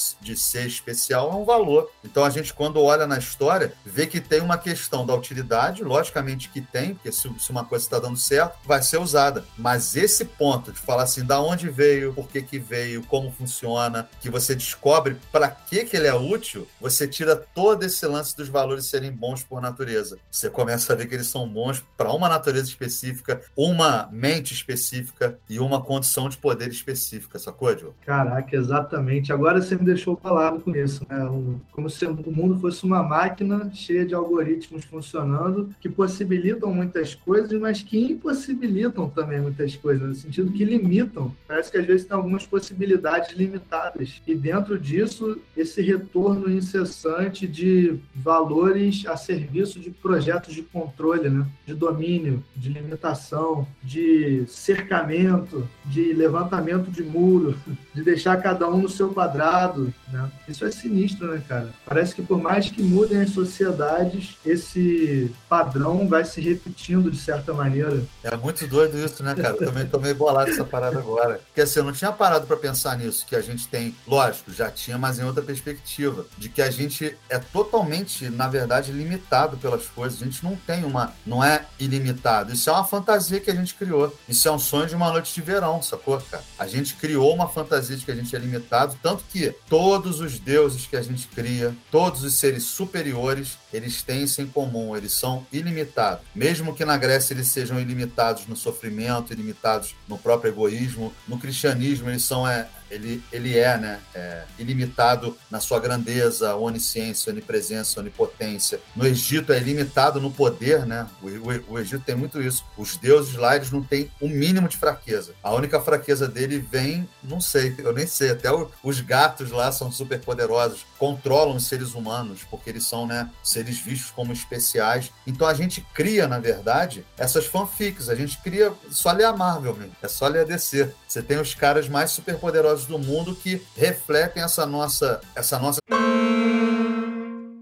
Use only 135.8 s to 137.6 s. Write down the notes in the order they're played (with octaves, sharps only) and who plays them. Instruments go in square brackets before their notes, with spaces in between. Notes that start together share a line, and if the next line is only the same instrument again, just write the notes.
[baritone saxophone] A3 [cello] A#3 [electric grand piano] C5 C#6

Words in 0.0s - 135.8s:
de ser especial é um valor. Então a gente, quando olha na história, vê que tem uma questão da utilidade, logicamente que tem, porque se, se uma coisa está dando certo, vai ser usada. Mas esse ponto de falar assim, da onde veio, por que, que veio, como funciona, que você descobre para que, que ele é útil, você tira todo esse lance dos valores serem bons por natureza. Você começa a ver que eles são bons para uma natureza específica, uma mente específica e uma condição de poder específica, sacou, Diogo? Caraca, exatamente. Agora você me deixou falado com isso, né? Como se o mundo fosse uma máquina cheia de algoritmos funcionando que possibilitam muitas coisas, mas que impossibilitam também muitas coisas, no sentido que limitam. Parece que às vezes tem algumas possibilidades limitadas. E dentro disso, esse retorno incessante de valores a serviço de projetos de controle, né? de domínio, de limitação, de cercamento, de levantamento de muro, de deixar cada um no seu quadrado. Né? Isso é sinistro, né, cara? Parece que por mais que mudem as sociedades, esse padrão vai se repetindo de certa maneira. É muito doido isso, né, cara? Eu também tô meio bolado essa parada agora. Porque assim, eu não tinha parado para pensar nisso, que a gente tem, lógico, já tinha, mas em outra perspectiva, de que a gente é totalmente, na verdade, limitado pelas coisas. A gente não tem uma, não é ilimitado. Isso é uma fantasia que a gente criou. Isso é um sonho de uma noite de verão, sacou, cara? A gente criou uma fantasia de que a gente é limitado, tanto que todos os deuses que a gente cria, todos os seres superiores, eles têm isso em comum, eles são ilimitados. Mesmo que na Grécia eles sejam ilimitados no sofrimento, ilimitados no próprio egoísmo, no cristianismo eles são é, ele, ele é, né, é, ilimitado na sua grandeza, onisciência, onipresença, onipotência. No Egito é ilimitado no poder, né? O, o, o, Egito tem muito isso. Os deuses lá, eles não têm o um mínimo de fraqueza. A única fraqueza dele vem, não sei, eu nem sei, até o, os gatos lá são super poderosos, controlam os seres humanos, porque eles são, né, seres vistos como especiais. Então a gente cria, na verdade, essas fanfics, a gente cria, só ler a Marvel, mesmo. é só ler a DC. Você tem os caras mais super poderosos do mundo que refletem essa nossa, essa nossa